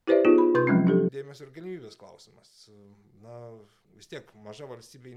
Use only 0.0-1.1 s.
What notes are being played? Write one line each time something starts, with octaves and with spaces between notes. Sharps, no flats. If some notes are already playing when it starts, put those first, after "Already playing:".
E4 G4 B4 C5 D5 E5
B3 D#4 F4 G#4
B5
C3 B4 C6 G6
F3 F#3 G#3 C4 C#4
D4 G4 A4